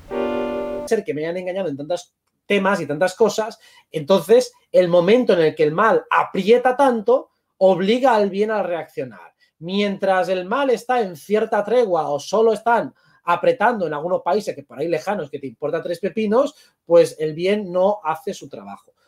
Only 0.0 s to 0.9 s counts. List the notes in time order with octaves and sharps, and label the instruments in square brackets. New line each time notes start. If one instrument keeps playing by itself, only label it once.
[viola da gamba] B3 F4 [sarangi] D4 [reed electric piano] G4 A#4 C#5